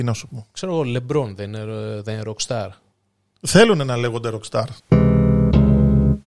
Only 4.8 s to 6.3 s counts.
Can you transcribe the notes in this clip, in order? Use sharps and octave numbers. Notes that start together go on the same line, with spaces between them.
C#2 C3 E3 G#3
C#2 C3 E3 G#3